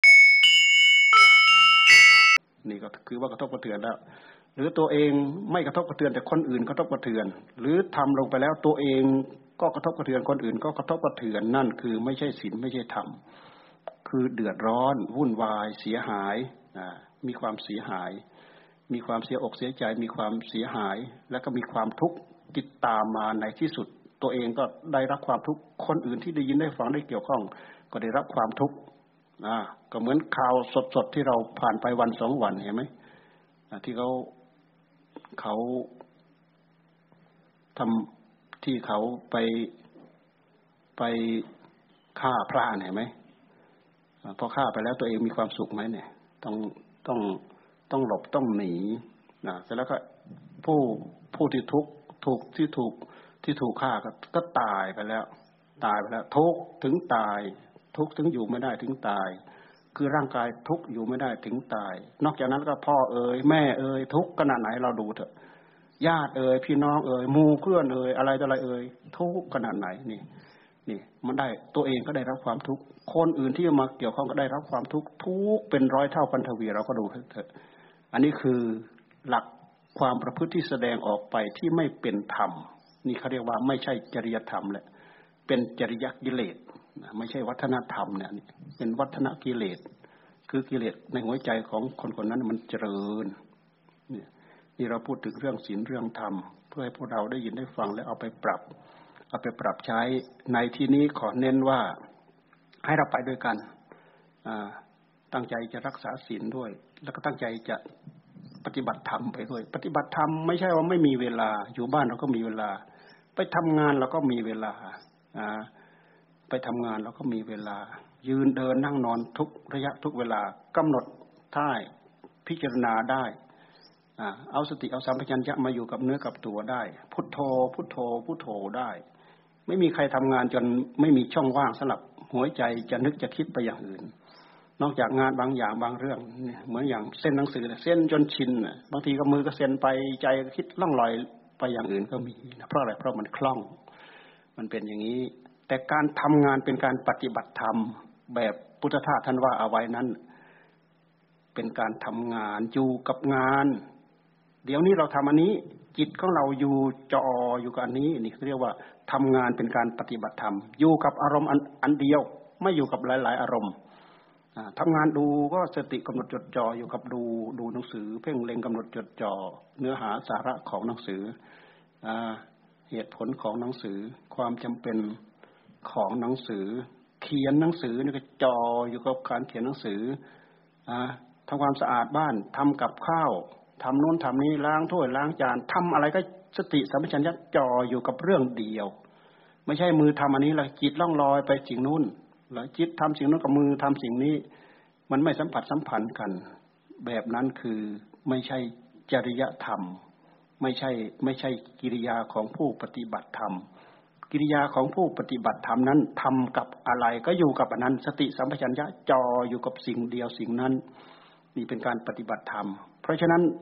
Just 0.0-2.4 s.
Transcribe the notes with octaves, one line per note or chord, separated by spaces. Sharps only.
C#7
F7 F#7
E6 C#7
F7
B6 C#7 E7 F7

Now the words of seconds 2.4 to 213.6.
นี่ก็คือว่ากระทบกระเทือนแล้วหรือตัวเองไม่กระทบกระเทือน แต่คนอื่นกระทบกระเทือนหรือทำลงไปแล้วตัวเองก็กระทบกระเทือนคนอื่น ก็กระทบกระเทือนนั่นคือไม่ใช่ศีลไม่ใช่ธรรมคือเดือดร้อน วุ่นวาย เสียหายมีความเสียหายมีความเสียอกเสียใจ มีความเสียหายแล้วก็มีความทุกข์ติดตามมาในที่สุดตัวเองก็ได้รับความทุกข์คนอื่นที่ได้ยินได้ฟังได้เกี่ยวข้องก็ได้รับความทุกข์อ่าก็เหมือนข่าวสดๆที่เราผ่านไปวันสองวันเห็นไหมที่เขาเขาทำที่เขาไปไปฆ่าพระเห็นไหมพอฆ่าไปแล้วตัวเองมีความสุขไหมเนี่ยต้องต้องต้องหลบต้องหนีนะเสร็จแล้วก็ผู้ผู้ที่ทุกถูกที่ถูกที่ถูกฆ่าก็ก็ตายไปแล้วตายไปแล้ว ทุกถึงตายทุกถึงอยู่ไม่ได้ถึงตายคือร่างกายทุกอยู่ไม่ได้ถึงตาย นอกจากนั้นก็พ่อเอ๋ยแม่เอ๋ยทุกขนาดไหนเราดูเถอะญาติเอ๋ยพี่น้องเอ๋ยมูเพื่อนเอ๋ยอะไรต่ออะไรเอ๋ยทุกขนาดไหนนี่นี่มันได้ตัวเองก็ได้รับความทุกข์คนอื่นที่มาเกี่ยวข้องก็ได้รับความทุกข์ทุกเป็นร้อยเท่าพันทวีเราก็ดูเถอะอันนี้คือหลักความประพฤติที่แสดงออกไปที่ไม่เป็นธรรมนี่เขาเรียกว่าไม่ใช่จริยธรรมแหละเป็นจริยกิเลสไม่ใช่วัฒนธรรมเนี่ยเป็นวัฒนกิเลสคือกิเลสในหัวใจของคนคนนั้นมันเจริญเนี่นี่เราพูดถึงเรื่องศีลเรื่องธรรมเพื่อให้พวกเราได้ยินได้ฟังและเอาไปปรับเอาไปปรับใช้ในที่นี้ขอเน้นว่าให้เราไปด้วยกันตั้งใจจะรักษาศีลด้วยแล้วก็ตั้งใจจะปฏิบัติธรรมไปด้วย ปฏิบัติธรรมไม่ใช่ว่าไม่มีเวลาอยู่บ้านเราก็มีเวลาไปทำงานเราก็มีเวลาไปทำงานเราก็มีเวลายืนเดินนั่งนอนทุกระยะทุกเวลากำหนดท่ายพิจารณาได้เอาสติเอาสัมปชัญญะมาอยู่กับเนื้อกับตัวได้พุทโธพุทโธ พุทโธได้ไม่มีใครทำงานจนไม่มีช่องว่างสำหรับหัวใจจะนึกจะคิดไปอย่างอื่นนอกจากงานบางอย่างบางเรื่องเหมือนอย่างเส้นหนังสือเส้นจนชินบางทีก็มือก็เส้นไปใจคิดล่องลอยไปอย่างอื่นก็มีนะเพราะอะไรเพราะมันคล่องมันเป็นอย่างนี้แต่การทำงานเป็นการปฏิบัติธรรมแบบพุทธทาสท่านว่าเอาไว้นั้นเป็นการทำงานอยู่กับงานเดี๋ยวนี้เราทำอันนี้จิตของเราอยู่จออยู่กับอันนี้นี่เรียกว่าทำงานเป็นการปฏิบัติธรรม อยู่กับอารมณ์อันเดียวไม่อยู่กับหลาย ๆ อารมณ์ทำงานดูก็สติกำหนดจดจ่ออยู่กับดูดูหนังสือ เพ่งเล็งกำหนดจดจ่อเนื้อหาสาระของหนังสือเหตุผลของหนังสือความจำเป็นของหนังสือเขียนหนังสือนี่ก็จออยู่กับการเขียนหนังสืออ่าทำความสะอาดบ้านทำกับข้าวทำโน้นทำนี้ล้างถ้วยล้างจานทำอะไรก็สติสัมปชัญญะจออยู่กับเรื่องเดียวไม่ใช่มือทำอันนี้แล้วจิตล่องลอยไปสิ่งนู้นแล้วจิตทำสิ่งนู้นกับมือทำสิ่งนี้มันไม่สัมผัสสัมพันธ์กันแบบนั้นคือไม่ใช่จริยธรรมไม่ใช่ไม่ใช่กิริยาของผู้ปฏิบัติธรรมกิริยาของผู้ปฏิบัติธรรมนั้นทำกับอะไรก็อยู่กับอันนั้น สติสัมปชัญญะจออยู่กับสิ่งเดียวสิ่งนั้นนี่เป็นการปฏิบัติธรรมเพราะฉะนั้น